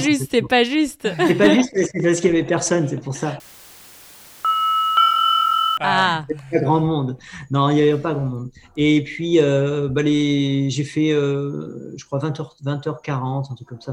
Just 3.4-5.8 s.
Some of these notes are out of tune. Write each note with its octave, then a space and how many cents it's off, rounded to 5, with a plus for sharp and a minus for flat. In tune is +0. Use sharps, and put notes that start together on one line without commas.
E6 -20
E6 +35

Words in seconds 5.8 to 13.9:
Ah. Pas grand monde. Non, il y avait pas grand monde. Et puis, euh, bah, les... j'ai fait, euh, je crois, 20h, 20h40, un truc comme ça.